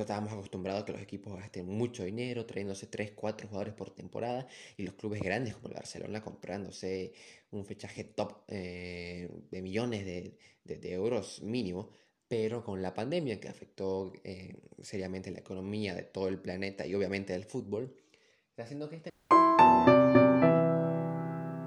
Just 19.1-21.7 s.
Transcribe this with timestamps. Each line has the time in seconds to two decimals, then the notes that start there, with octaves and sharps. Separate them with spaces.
19.31 E4 C6
19.59 E2 A5
19.87 C3 D5
20.15 C3 D5
20.42 E3 E5